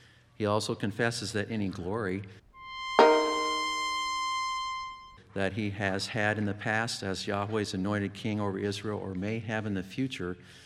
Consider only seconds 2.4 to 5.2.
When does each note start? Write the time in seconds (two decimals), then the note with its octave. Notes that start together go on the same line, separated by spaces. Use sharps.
2.56 C6
2.99 D#4 A#4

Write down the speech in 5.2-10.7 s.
that he has had in the past as Yahweh's anointed king over Israel or may have in the future